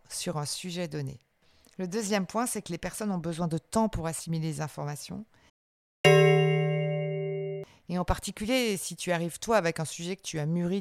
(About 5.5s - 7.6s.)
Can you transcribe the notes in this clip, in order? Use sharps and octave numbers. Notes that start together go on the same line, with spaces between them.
D#3 G4 D5 C7 C#7 F7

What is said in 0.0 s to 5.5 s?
sur un sujet donné. Le deuxième point, c'est que les personnes ont besoin de temps pour assimiler les informations,